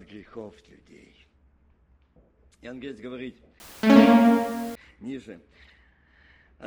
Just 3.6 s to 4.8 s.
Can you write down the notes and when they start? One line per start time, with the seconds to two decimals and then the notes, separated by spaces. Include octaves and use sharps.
3.83 A3
3.90 C#4
3.96 A#3